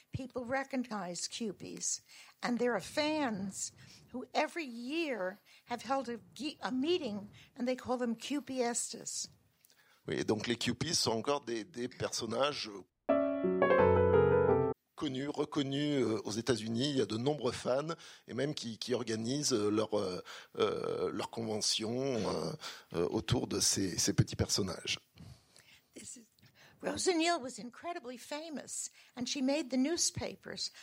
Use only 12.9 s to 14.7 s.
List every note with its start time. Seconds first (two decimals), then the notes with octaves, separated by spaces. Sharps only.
13.09 C#4 D5 E5
13.43 F#3
13.62 C#5
13.70 C5
13.78 F#2 A4 B4
13.96 A4 B4
14.13 C#3 G#4 A#4
14.31 A4 B4
14.48 C3 G4 A4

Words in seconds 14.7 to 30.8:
connus, reconnus euh, aux États-Unis. Il y a de nombreux fans et même qui, qui organisent leur euh, euh, leur convention euh, autour de ces, ces petits personnages. This is, Rose O'Neill was incredibly famous and she made the newspapers.